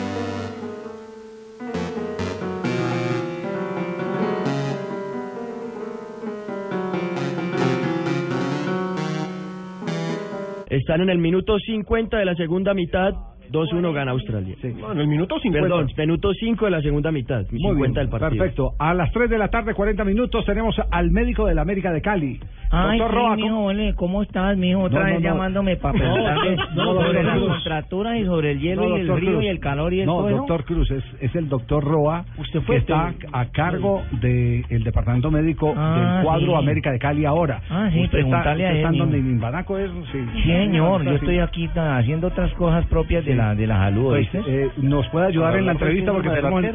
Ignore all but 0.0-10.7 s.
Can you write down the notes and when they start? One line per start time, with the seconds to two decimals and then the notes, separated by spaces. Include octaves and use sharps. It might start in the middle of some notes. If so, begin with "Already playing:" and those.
Already playing: G2 A#3 B3
0.16 A#3
0.31 A#3
0.39 A3
0.62 G#3
0.84 A3
1.60 B3
1.67 A#3
1.74 F2 A3
1.97 G#3
2.19 F#2 G#3
2.41 F#3
2.64 B2 F3
2.78 E3
2.91 F3
3.10 E3
3.44 G3
3.55 F#3
3.77 F3
3.99 F#3
4.07 G3
4.14 F#3
4.19 A3
4.22 G#3
4.44 C#3 G#3
4.68 G3
4.91 G3
5.13 B3
5.36 A#3
5.49 A3
5.62 A#3
5.75 G#3
5.81 A3
6.22 A3
6.26 G#3
6.48 G3
6.71 F#3
6.93 F3
7.16 C#3 F3
7.38 F3
7.53 F#3
7.57 C#3
7.61 C3 F3
7.83 E3
8.06 C#3 F3
8.30 C3 F#3
8.37 C#3 F3
8.52 D3
8.67 F#3
8.97 D#3
9.82 G#3
9.86 E3 G3
10.09 G#3
10.32 G3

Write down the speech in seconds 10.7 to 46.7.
Están en el minuto 50 de la segunda mitad. 2-1 gana Australia. No, en el minuto 50. Perdón, minuto 5 de la segunda mitad. Muy 50 bien, del partido. perfecto. A las 3 de la tarde, 40 minutos, tenemos al médico del América de Cali. Ay, Doctor sí, Roa, mijo, ¿cómo- ole, ¿cómo estás, mijo? Otra No, no, vez no. llamándome para preguntarle no, no, sobre las contracturas y sobre el hielo No, y el frío Cruz. y el calor y el No, todo, ¿no? doctor Cruz, es, es el doctor Roa, fue que está a cargo del departamento médico Ah, del cuadro sí. América de Cali ahora. Ah, sí, usted está, preguntarle a usted está él, en donde mijo. Imbanaco es, sí. Sí, señor, yo estoy aquí haciendo otras cosas propias de Sí. La de la salud, Pues, eh, nos puede ayudar en la entrevista porque tenemos...